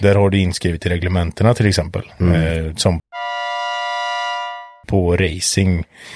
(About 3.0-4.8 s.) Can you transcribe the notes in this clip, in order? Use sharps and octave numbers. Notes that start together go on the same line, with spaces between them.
D5 F5 B5